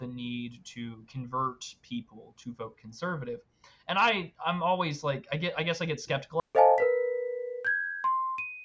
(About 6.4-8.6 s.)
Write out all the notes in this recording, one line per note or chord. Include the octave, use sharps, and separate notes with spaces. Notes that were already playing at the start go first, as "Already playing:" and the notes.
A4 C5 D#5 F5 G#5 A5
A#4 B4 B6
G6 G#6
C6
D#7